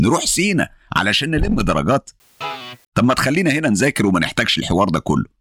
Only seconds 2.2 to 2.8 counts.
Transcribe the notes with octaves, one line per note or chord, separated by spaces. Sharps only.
D3 G#4 B4 E5
C3
B2